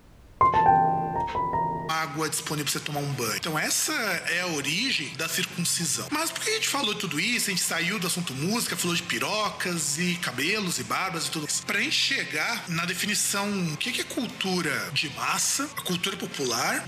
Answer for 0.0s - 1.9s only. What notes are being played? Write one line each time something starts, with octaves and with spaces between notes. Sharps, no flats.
C6
A5
G5
A#5
B5
A#5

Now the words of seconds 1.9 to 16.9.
água disponível pra você tomar um banho. Então essa é a origem da circuncisão. Mas por que a gente falou tudo isso? A gente saiu do assunto música, falou de pirocas e cabelos e barbas e tudo isso. Pra gente chegar na definição o que que é cultura de massa, a cultura popular,